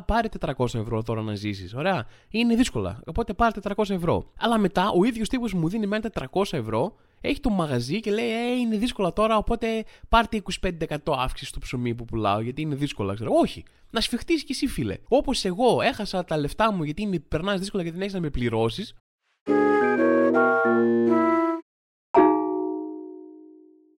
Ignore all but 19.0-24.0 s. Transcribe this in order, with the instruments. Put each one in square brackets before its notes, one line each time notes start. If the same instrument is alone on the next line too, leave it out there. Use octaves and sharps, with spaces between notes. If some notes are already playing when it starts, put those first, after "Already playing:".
[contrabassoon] D2 [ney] G#4
[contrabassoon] B2 [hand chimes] G6 D7
[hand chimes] E4 A#4 [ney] C#5
[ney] A#4 [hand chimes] E5 G5 C#6
[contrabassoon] A#2 [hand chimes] A6
[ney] E4 [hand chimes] F4
[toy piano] D#4 F#4 G#4 F5 G#5 A#5